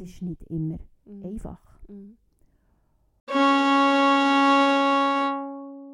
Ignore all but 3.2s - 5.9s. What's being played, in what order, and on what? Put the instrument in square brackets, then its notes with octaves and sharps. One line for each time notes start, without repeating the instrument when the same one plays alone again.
[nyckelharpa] C#4 C#5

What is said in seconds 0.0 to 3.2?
Mhm. ist nicht immer Mhm. einfach. Mhm.